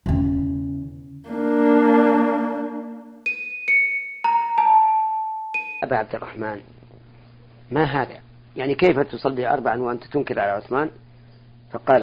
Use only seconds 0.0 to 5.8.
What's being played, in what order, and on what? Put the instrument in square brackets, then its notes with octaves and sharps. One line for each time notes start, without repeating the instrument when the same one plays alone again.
[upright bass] E2 C#3
[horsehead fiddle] A#3 D4
[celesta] D#7
C#7
A#5
A5
D#7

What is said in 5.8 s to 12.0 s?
أبا عبد الرحمن ما هذا؟ يعني كيف تصلي أربعا وأنت تنكر على عثمان؟ فقال